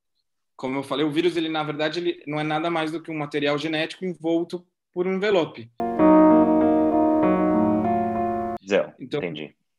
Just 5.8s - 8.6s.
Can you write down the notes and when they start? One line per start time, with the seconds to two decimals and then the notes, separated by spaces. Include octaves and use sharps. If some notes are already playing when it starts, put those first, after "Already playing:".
Already playing: F#3 A#3 F4
5.99 F#3 D#4
6.30 A#3
6.46 D#4
6.61 A#3
6.92 D#4 F4
7.23 F#3
7.38 D#4
7.54 A2
7.84 F4
8.15 F4